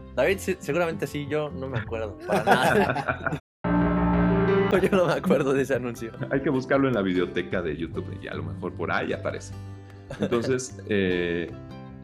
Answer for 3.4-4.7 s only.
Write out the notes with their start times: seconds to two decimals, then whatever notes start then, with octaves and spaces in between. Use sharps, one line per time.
3.64 A#1
3.81 A#1
3.97 A#1
4.13 A#1
4.30 G3
4.48 G3